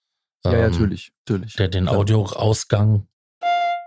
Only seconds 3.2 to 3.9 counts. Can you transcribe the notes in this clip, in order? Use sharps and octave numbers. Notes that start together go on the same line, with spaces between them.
F5